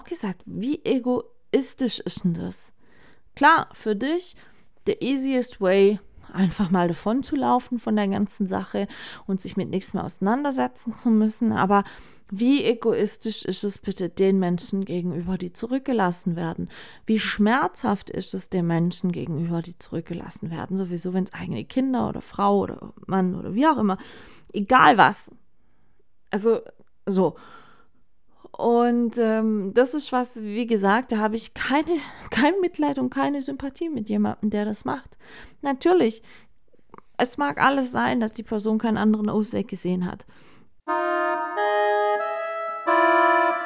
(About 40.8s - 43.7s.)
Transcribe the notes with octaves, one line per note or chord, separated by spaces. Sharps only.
D#4 F4
G#4 D#5
E5
E4 F4 D5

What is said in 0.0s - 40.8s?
gesagt, wie egoistisch ist denn das? Klar, für dich, the easiest way einfach mal davon zu laufen von der ganzen Sache und sich mit nichts mehr auseinandersetzen zu müssen. Aber wie egoistisch ist es bitte den Menschen gegenüber, die zurückgelassen werden? Wie schmerzhaft ist es den Menschen gegenüber, die zurückgelassen werden? Sowieso, wenn es eigene Kinder oder Frau oder Mann oder wie auch immer, egal was. Also so. Und ähm, das ist was, wie gesagt, da habe ich keine, kein Mitleid und keine Sympathie mit jemandem, der das macht. Natürlich, es mag alles sein, dass die Person keinen anderen Ausweg gesehen hat.